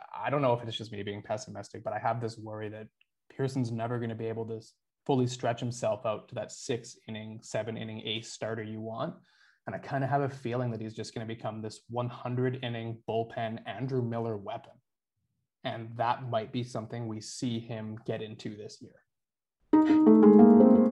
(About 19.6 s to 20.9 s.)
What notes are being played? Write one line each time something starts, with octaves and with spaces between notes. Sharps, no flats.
D#4
D#4
A3
G#3
A#3
C4
C4